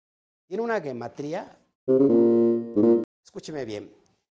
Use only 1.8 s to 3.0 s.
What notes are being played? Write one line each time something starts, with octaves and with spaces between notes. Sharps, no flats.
C3
C#3
A#2
G#2
A#2